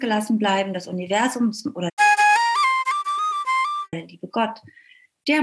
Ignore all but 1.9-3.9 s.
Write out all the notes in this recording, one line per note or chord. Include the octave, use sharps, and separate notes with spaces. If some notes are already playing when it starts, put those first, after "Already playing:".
G#5
G#5
A#5
D6
C6
C6
D6
D6
D#6
D6
C6
D6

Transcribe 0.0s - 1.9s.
gelassen bleiben. Das Universum oder